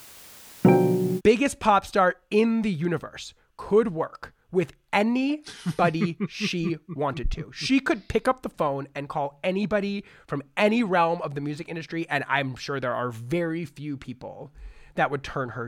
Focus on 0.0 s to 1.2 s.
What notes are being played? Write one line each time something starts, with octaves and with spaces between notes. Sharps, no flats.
B2 D3 F3 F#3 G5